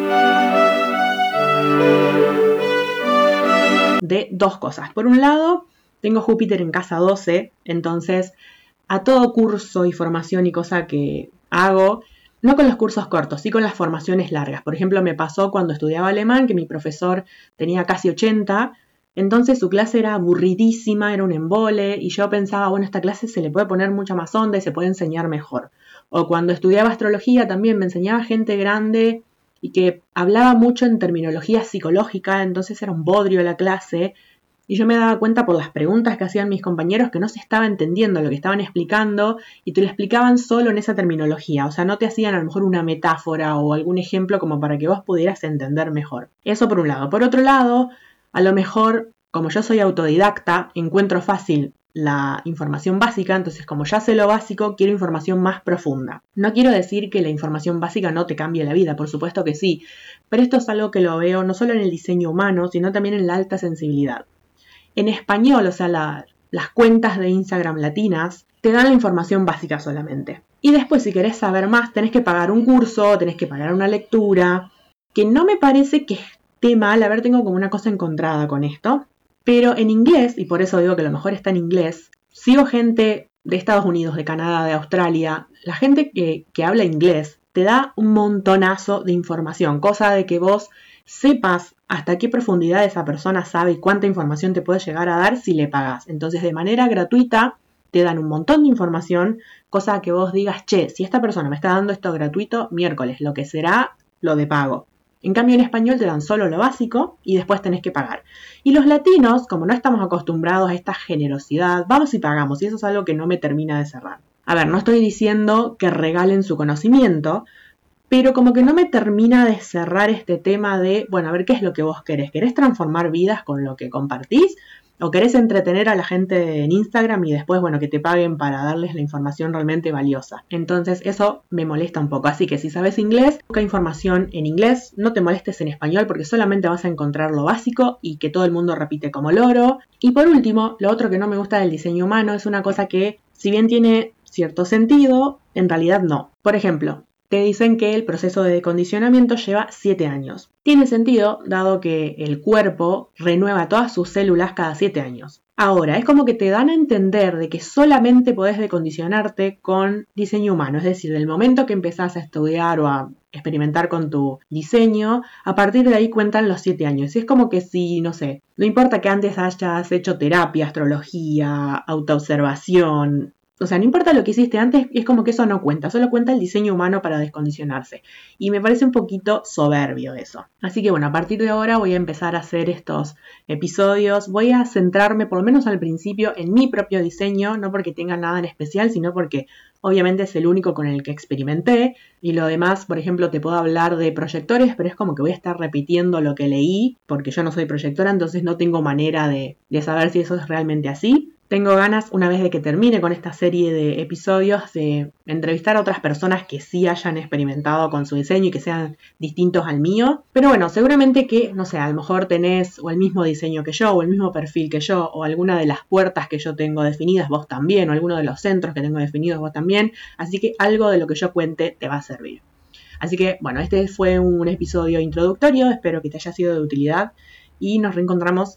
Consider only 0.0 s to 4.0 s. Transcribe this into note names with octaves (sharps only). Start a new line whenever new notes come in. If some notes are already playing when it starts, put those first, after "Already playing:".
Already playing: G3 B3 D4
F#5
E5
F#5
D3 G3 D4 E5
B4
A4
B4
G3 B3 D4 D5
E5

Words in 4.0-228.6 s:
de dos cosas. Por un lado, tengo Júpiter en casa 12, entonces a todo curso y formación y cosa que hago, no con los cursos cortos, sí con las formaciones largas. Por ejemplo, me pasó cuando estudiaba alemán que mi profesor tenía casi 80 entonces su clase era aburridísima, era un embole, y yo pensaba, bueno, esta clase se le puede poner mucha más onda y se puede enseñar mejor. O cuando estudiaba astrología también me enseñaba gente grande y que hablaba mucho en terminología psicológica, entonces era un bodrio la clase, y yo me daba cuenta por las preguntas que hacían mis compañeros que no se estaba entendiendo lo que estaban explicando y te lo explicaban solo en esa terminología, o sea, no te hacían a lo mejor una metáfora o algún ejemplo como para que vos pudieras entender mejor. Eso por un lado. Por otro lado, a lo mejor, como yo soy autodidacta, encuentro fácil la información básica, entonces como ya sé lo básico, quiero información más profunda. No quiero decir que la información básica no te cambie la vida, por supuesto que sí, pero esto es algo que lo veo no solo en el diseño humano, sino también en la alta sensibilidad. En español, o sea, las cuentas de Instagram latinas te dan la información básica solamente. Y después, si querés saber más, tenés que pagar un curso, tenés que pagar una lectura, que no me parece que mal, a ver, tengo como una cosa encontrada con esto, pero en inglés, y por eso digo que lo mejor está en inglés, sigo gente de Estados Unidos, de Canadá, de Australia, la gente que, que habla inglés te da un montonazo de información, cosa de que vos sepas hasta qué profundidad esa persona sabe y cuánta información te puede llegar a dar si le pagas. Entonces, de manera gratuita, te dan un montón de información, cosa que vos digas, che, si esta persona me está dando esto gratuito, miércoles, lo que será lo de pago. En cambio, en español te dan solo lo básico y después tenés que pagar. Y los latinos, como no estamos acostumbrados a esta generosidad, vamos y pagamos, y eso es algo que no me termina de cerrar. A ver, no estoy diciendo que regalen su conocimiento, pero como que no me termina de cerrar este tema de, bueno, a ver qué es lo que vos querés. ¿Querés transformar vidas con lo que compartís? O querés entretener a la gente en Instagram y después, bueno, que te paguen para darles la información realmente valiosa. Entonces eso me molesta un poco. Así que si sabes inglés, busca información en inglés, no te molestes en español porque solamente vas a encontrar lo básico y que todo el mundo repite como loro. Y por último, lo otro que no me gusta del diseño humano es una cosa que, si bien tiene cierto sentido, en realidad no. Por ejemplo, te dicen que el proceso de decondicionamiento lleva 7 años. Tiene sentido, dado que el cuerpo renueva todas sus células cada 7 años. Ahora, es como que te dan a entender de que solamente podés decondicionarte con diseño humano, es decir, del momento que empezás a estudiar o a experimentar con tu diseño, a partir de ahí cuentan los 7 años. Y es como que si, no sé, no importa que antes hayas hecho terapia, astrología, autoobservación, o sea, no importa lo que hiciste antes, es como que eso no cuenta, solo cuenta el diseño humano para descondicionarse. Y me parece un poquito soberbio eso. Así que bueno, a partir de ahora voy a empezar a hacer estos episodios. Voy a centrarme, por lo menos al principio, en mi propio diseño, no porque tenga nada en especial, sino porque obviamente es el único con el que experimenté. Y lo demás, por ejemplo, te puedo hablar de proyectores, pero es como que voy a estar repitiendo lo que leí, porque yo no soy proyectora, entonces no tengo manera de, de saber si eso es realmente así. Tengo ganas, una vez de que termine con esta serie de episodios, de entrevistar a otras personas que sí hayan experimentado con su diseño y que sean distintos al mío. Pero bueno, seguramente que, no sé, a lo mejor tenés o el mismo diseño que yo, o el mismo perfil que yo, o alguna de las puertas que yo tengo definidas vos también, o alguno de los centros que tengo definidos vos también. Así que algo de lo que yo cuente te va a servir. Así que, bueno, este fue un episodio introductorio, espero que te haya sido de utilidad y nos reencontramos